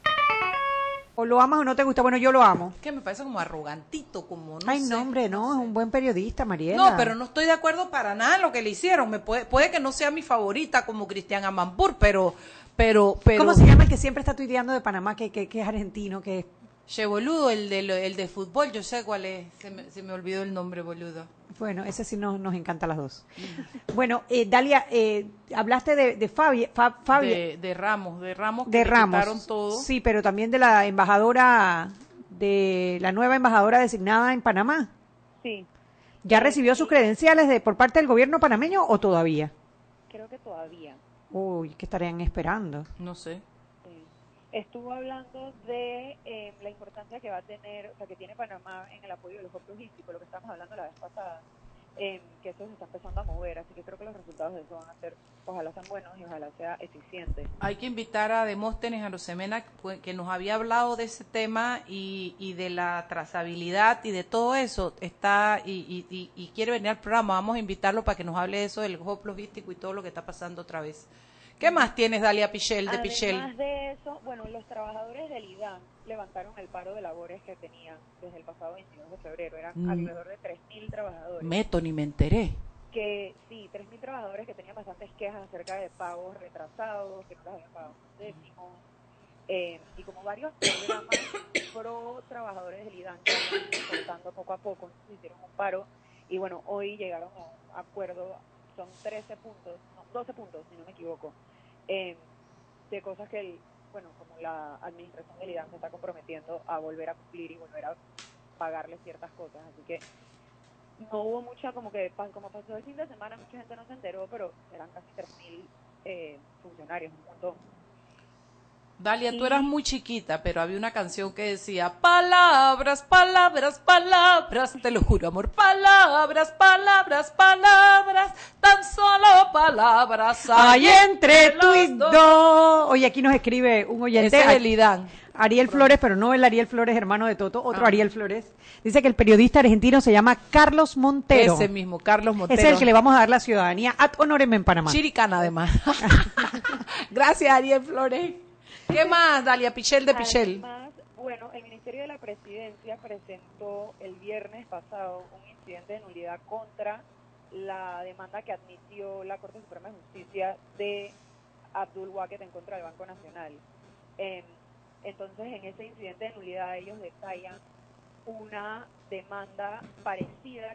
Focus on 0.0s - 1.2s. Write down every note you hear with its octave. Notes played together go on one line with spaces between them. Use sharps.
D#5
D5
A4
F#4
C#5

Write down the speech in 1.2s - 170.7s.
O lo amas o no te gusta. Bueno, yo lo amo. Que me parece como arrogantito, como no Ay, no, hombre, no, es un buen periodista, Mariela. No, pero no estoy de acuerdo para nada en lo que le hicieron. Me puede, puede que no sea mi favorita como Cristian Amampur, pero, pero, pero. ¿Cómo se llama el que siempre está tuiteando de Panamá, que, que, que es argentino, que es Che, boludo, el de, el de fútbol, yo sé cuál es. Se me, se me olvidó el nombre, boludo. Bueno, ese sí nos, nos encanta a las dos. bueno, eh, Dalia, eh, hablaste de, de Fabi, de, Ramos, de Ramos, de Ramos. todo. Sí, pero también de la embajadora, de la nueva embajadora designada en Panamá. Sí. ¿Ya recibió sus credenciales de por parte del gobierno panameño o todavía? Creo que todavía. Uy, ¿qué estarían esperando? No sé estuvo hablando de eh, la importancia que va a tener, o sea, que tiene Panamá en el apoyo de los lo que estábamos hablando la vez pasada, eh, que eso se está empezando a mover, así que creo que los resultados de eso van a ser, ojalá sean buenos y ojalá sea eficiente. Hay que invitar a Demóstenes a Rosemena, que nos había hablado de ese tema y, y de la trazabilidad y de todo eso, está y, y, quiere venir al programa, vamos a invitarlo para que nos hable de eso del hub logístico y todo lo que está pasando otra vez ¿Qué más tienes, Dalia Pichel, de Además Pichel? de eso, bueno, los trabajadores del IDAN levantaron el paro de labores que tenían desde el pasado 22 de febrero. Eran Mm. alrededor de 3.000 trabajadores. Meto, ni me enteré. que sí, 3.000 trabajadores que tenían bastantes quejas acerca de pagos retrasados, que no les habían pagado décimos, eh, y como varios programas pro trabajadores del IDAN que van poco a poco, hicieron un paro, y bueno, hoy llegaron a un acuerdo, son 13 puntos, no, 12 puntos, si no me equivoco, eh, de cosas que, el, bueno, como la administración del IDAN se está comprometiendo a volver a cumplir y volver a pagarle ciertas cosas, así que no hubo mucha, como que como pasó el fin de semana, mucha gente no se enteró, pero eran casi 3.000 eh, funcionarios, un montón. Dalia, tú eras muy chiquita, pero había una canción que decía palabras, palabras, palabras, te lo juro, amor, palabras, palabras, palabras, tan solo palabras. Hay entre tú y dos. Oye, aquí nos escribe un oyente. Ese es el IDAN. Ariel Flores, pero no el Ariel Flores, hermano de Toto, otro Ah. Ariel Flores. Dice que el periodista argentino se llama Carlos Montero. Ese mismo, Carlos Montero. Ese es el que le vamos a dar la ciudadanía ad honorem en Panamá. Chiricana, además. Gracias, Ariel Flores. ¿Qué más, Dalia Pichel de Pichel? Además, bueno, el Ministerio de la Presidencia presentó el viernes pasado un incidente de nulidad contra la demanda que admitió la Corte Suprema de Justicia de Abdul Waket en contra del Banco Nacional. Em, entonces, en ese incidente de nulidad ellos detallan una demanda parecida